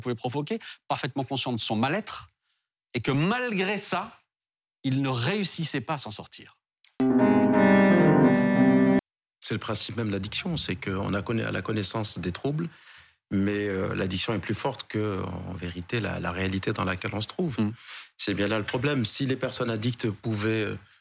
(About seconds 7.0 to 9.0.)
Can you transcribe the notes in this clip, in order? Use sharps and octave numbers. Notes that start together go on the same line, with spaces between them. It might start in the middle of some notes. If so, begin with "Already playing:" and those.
Already playing: C3
B2
G#2 G#3
G#2 G3
F3
D#3
D3
C3
B2 G3
C3